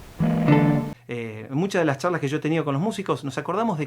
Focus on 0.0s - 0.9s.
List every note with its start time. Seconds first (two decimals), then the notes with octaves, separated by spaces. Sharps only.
0.20 E3 G#3 A#3
0.48 D3 A4